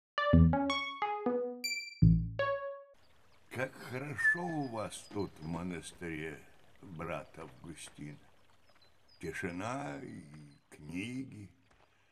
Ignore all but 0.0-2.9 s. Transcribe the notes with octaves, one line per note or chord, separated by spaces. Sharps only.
D5
E2
C#4
C#6
G#4
B3
D7
A1
C#5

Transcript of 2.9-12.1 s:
Как хорошо у вас тут в монастыре брат Августин. Тишина и книги.